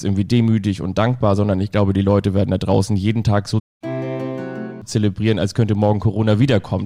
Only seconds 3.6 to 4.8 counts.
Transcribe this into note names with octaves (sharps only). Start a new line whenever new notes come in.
C3 E4
C4
C4
F#3
A3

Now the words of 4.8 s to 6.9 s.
zelebrieren, als könnte morgen Corona wiederkommen.